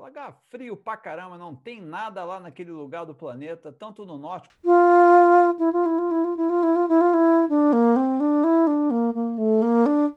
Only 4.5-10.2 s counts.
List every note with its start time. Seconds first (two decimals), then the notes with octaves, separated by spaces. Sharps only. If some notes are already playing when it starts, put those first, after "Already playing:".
4.65 F4
5.59 E4
5.73 F4
5.86 E4
5.98 F4
6.11 E4
6.24 F4
6.37 E4
6.50 F4
6.63 E4
6.76 F4
6.89 E4
7.01 F4
7.14 E4
7.49 D4
7.73 A#3
7.96 C4
8.20 D4
8.44 E4
8.67 D4
8.91 A#3
9.14 A#3
9.38 A3
9.62 A#3
9.86 D4